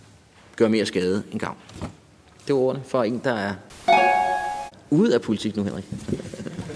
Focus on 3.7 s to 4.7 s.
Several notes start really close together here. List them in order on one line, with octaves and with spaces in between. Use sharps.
F#5 G#5 C#5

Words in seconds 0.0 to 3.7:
gør mere skade end gavn. Det var ordene for en, der er